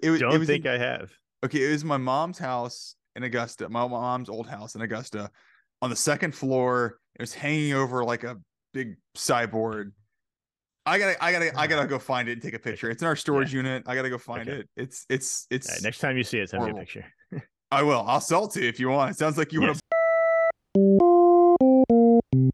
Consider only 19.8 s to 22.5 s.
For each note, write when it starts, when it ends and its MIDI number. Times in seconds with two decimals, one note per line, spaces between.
19.92 20.50 76
20.75 20.98 55
21.00 21.56 65
21.61 21.84 60
21.90 22.20 58
22.33 22.50 48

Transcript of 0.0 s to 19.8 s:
It, I was- don't it was think in- I have. okay. It was my mom's house in Augusta. My mom's old house in Augusta. On the second floor, it was hanging over like a big cyborg. I gotta, I gotta, I gotta go find it and take a picture. It's in our storage unit. I gotta go find Okay. it. It's, it's, it's. Right, next time you see it, send me a picture. I will. I'll sell it to you if you want. It sounds like you Yes.